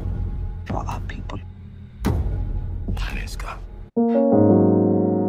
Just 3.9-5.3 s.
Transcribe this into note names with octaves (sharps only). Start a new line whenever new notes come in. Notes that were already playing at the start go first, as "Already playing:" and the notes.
A#3
C#4
G#2
F#3